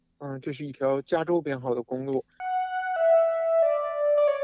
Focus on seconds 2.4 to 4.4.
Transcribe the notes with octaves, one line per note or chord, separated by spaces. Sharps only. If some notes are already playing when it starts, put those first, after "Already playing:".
Already playing: F#5
E5
D5
D5
C#5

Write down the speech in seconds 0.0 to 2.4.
嗯，这是一条加州编号的公路，